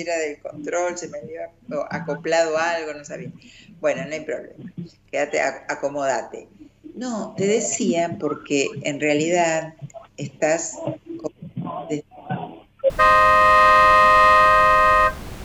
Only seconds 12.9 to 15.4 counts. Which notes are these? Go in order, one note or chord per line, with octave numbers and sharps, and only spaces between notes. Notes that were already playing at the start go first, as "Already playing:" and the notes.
C5 D#5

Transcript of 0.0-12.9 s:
era del control, se me había acoplado algo, no sabía. Bueno, no hay problema. Quédate, a- acomodate. No, te decía porque en realidad estás